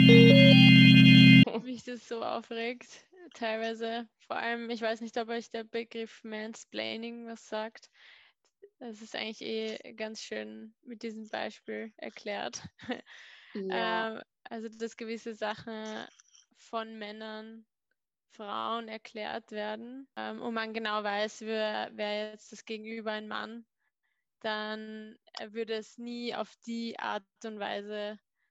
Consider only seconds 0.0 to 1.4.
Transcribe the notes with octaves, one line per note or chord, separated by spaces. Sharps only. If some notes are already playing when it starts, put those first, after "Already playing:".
Already playing: C3 F3 G#3 C4
A#4
C#5
G5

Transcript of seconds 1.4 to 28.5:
mich das so aufregt. Teilweise, vor allem, ich weiß nicht, ob euch der Begriff Mansplaining was sagt. Das ist eigentlich eh ganz schön mit diesem Beispiel erklärt. Ja. Ähm, also, dass gewisse Sachen von Männern Frauen erklärt werden ähm, und man genau weiß, wer, wer jetzt das Gegenüber ein Mann, dann würde es nie auf die Art und Weise